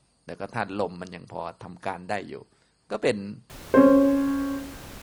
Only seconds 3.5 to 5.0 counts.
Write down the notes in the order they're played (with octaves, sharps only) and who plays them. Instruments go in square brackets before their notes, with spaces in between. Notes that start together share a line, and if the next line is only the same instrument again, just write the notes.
[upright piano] C#4 C5